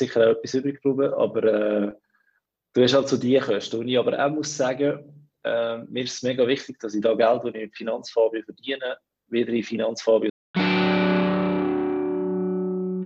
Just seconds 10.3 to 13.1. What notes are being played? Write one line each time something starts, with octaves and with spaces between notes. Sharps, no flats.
F#3 D4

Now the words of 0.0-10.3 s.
sicher auch etwas übrig geblieben, aber äh, du hast halt so die Kosten. Und ich aber auch muss sagen, äh, mir ist es mega wichtig, dass ich da Geld, das ich mit Finanzfabio verdiene, wieder in Finanzfabio